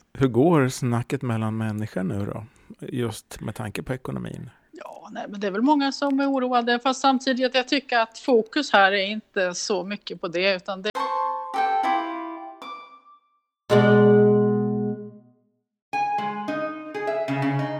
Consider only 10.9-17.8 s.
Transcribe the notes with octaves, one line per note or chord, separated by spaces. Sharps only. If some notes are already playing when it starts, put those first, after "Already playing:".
C5 A5 C6 C#6
G4 A4 G5
E4 F4 G4
D6
B2 G#3 D5
G#5
G#3
D#4
G#4
E5
C#3
C#3
D#4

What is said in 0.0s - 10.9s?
Hur går snacket mellan människor nu då? Just med tanke på ekonomin? Ja, nej, men det är väl många som är oroade. Fast samtidigt, jag tycker att fokus här är inte så mycket på det, utan det